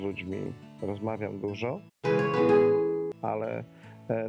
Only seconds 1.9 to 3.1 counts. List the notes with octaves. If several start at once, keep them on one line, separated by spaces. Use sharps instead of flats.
C#3 E3 G#3 C#4 B4
C#5
A2 G#3 B3 B4
G#4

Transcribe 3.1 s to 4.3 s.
ale e,